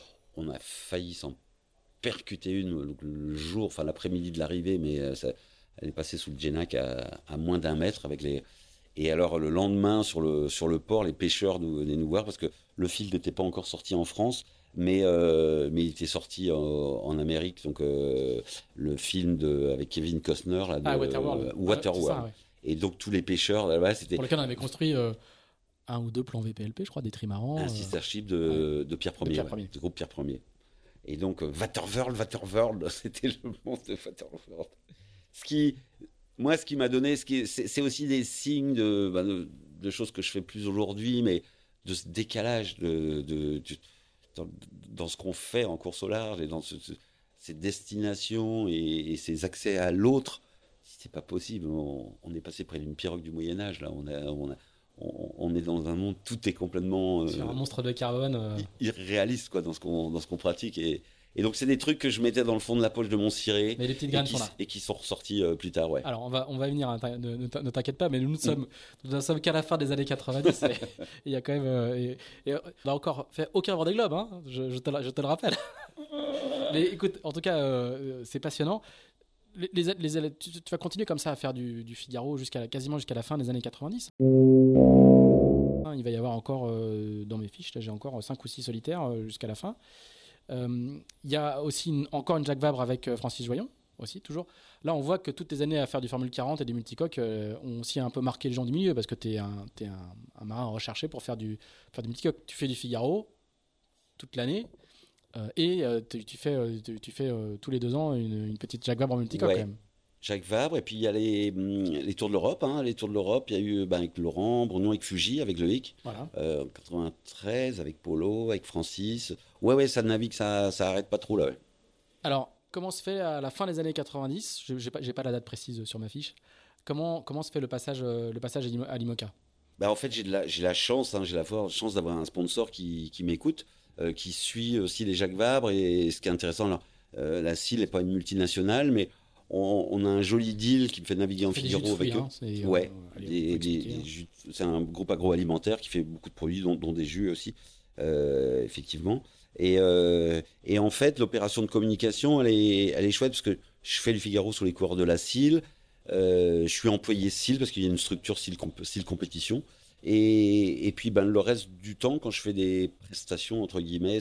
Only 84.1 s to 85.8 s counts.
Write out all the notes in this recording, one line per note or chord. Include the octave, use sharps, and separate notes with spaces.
C3
C2
C#2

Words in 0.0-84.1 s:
on a failli s'en percuter une le jour, enfin l'après-midi de l'arrivée, mais euh, ça, elle est passée sous le Genac à, à moins d'un mètre avec les. Et alors le lendemain sur le sur le port, les pêcheurs nous venaient nous voir parce que le fil n'était pas encore sorti en France, mais euh, mais il était sorti en, en Amérique, donc euh, le film de avec Kevin Costner là, de, ah, Waterworld. Waterworld. Et donc tous les pêcheurs là-bas, c'était pour lesquels on avait construit euh, un ou deux plans VPLP, je crois, des trimarans. Un sister ship de, de Pierre Ier, de, Pierre ouais, de groupe Pierre Ier. Et donc Waterworld, Waterworld, c'était le monde de Waterworld. Ce qui, moi, ce qui m'a donné, ce qui, c'est aussi des signes de, bah, de, de, choses que je fais plus aujourd'hui, mais de ce décalage de, de, de dans, dans, ce qu'on fait en course au large et dans ce, ce, ces destinations et, et ces accès à l'autre c'est pas possible. On, on, est passé près d'une pirogue du Moyen Âge là. On, a, on, a, on, on, est dans un monde tout est complètement euh, un monstre de carbone euh... irréaliste quoi dans ce qu'on dans ce qu'on pratique et et donc c'est des trucs que je mettais dans le fond de la poche de mon ciré mais les petites graines et qui, sont là et qui sont ressortis euh, plus tard ouais alors on va on va venir hein, ne, ne t'inquiète pas mais nous, nous sommes nous ne sommes qu'à la fin des années 90 il y a quand même euh, et, et, on a encore fait aucun Vendée Globe hein je, je, te, je te le rappelle mais écoute en tout cas euh, c'est passionnant les, les, les, tu, tu, vas continuer comme ça à faire du, du Figaro jusqu'à quasiment jusqu'à la fin des années 90.